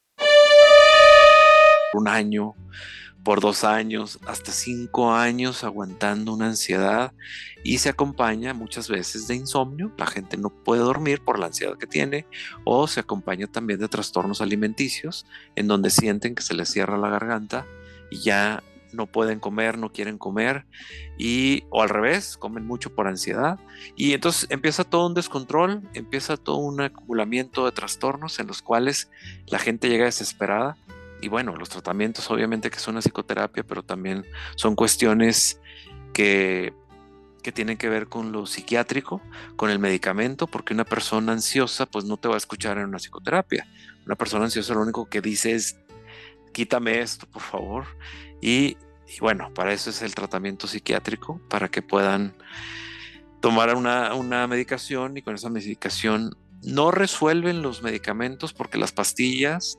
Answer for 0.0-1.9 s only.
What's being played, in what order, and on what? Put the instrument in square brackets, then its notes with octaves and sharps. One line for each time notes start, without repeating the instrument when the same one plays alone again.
[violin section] D5
[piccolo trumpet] D#5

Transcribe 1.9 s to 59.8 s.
un año, por dos años, hasta cinco años aguantando una ansiedad y se acompaña muchas veces de insomnio. La gente no puede dormir por la ansiedad que tiene o se acompaña también de trastornos alimenticios en donde sienten que se les cierra la garganta y ya no pueden comer, no quieren comer y o al revés, comen mucho por ansiedad y entonces empieza todo un descontrol, empieza todo un acumulamiento de trastornos en los cuales la gente llega desesperada y bueno, los tratamientos obviamente que son una psicoterapia, pero también son cuestiones que, que tienen que ver con lo psiquiátrico, con el medicamento, porque una persona ansiosa pues no te va a escuchar en una psicoterapia. Una persona ansiosa lo único que dice es quítame esto, por favor. Y, bueno, para eso es el tratamiento psiquiátrico, para que puedan tomar una, una medicación y con esa medicación no resuelven los medicamentos porque las pastillas